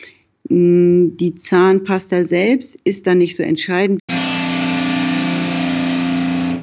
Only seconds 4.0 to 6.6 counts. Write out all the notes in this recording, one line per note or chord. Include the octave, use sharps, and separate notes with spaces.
F2 D4